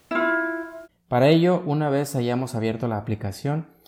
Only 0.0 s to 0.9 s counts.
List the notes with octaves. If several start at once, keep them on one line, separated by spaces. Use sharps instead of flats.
E4 F4